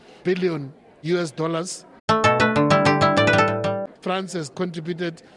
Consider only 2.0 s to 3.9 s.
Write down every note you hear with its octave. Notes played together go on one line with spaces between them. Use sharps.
A3
B2 A4
A3 B4
D3
G3 E4
D3 G4
G3 E4
A2 D5
B4
G3
A4
A2
G3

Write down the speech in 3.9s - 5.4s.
France has contributed